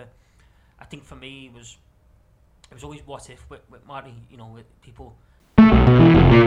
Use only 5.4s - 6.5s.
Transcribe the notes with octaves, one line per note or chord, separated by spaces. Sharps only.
A3
B1
B2
E3
F1
A#2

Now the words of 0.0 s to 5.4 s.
Uh, I think for me it was it was always what if with, with Marty, you know, with people